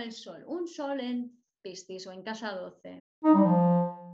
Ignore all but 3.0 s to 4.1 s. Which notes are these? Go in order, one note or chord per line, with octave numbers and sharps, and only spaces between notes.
D#4
G3
F3